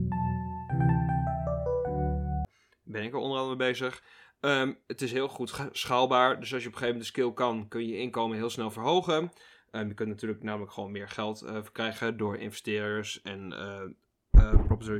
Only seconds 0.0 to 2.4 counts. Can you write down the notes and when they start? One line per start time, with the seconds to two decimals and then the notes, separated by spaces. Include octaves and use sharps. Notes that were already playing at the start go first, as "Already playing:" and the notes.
Already playing: E2 B2 F#3
0.12 A5
0.70 D2 C3 E3 G5
0.80 G5
0.89 A5
1.09 G5
1.27 E5
1.47 D5
1.66 B4
1.85 D2 D3 F#3 F#5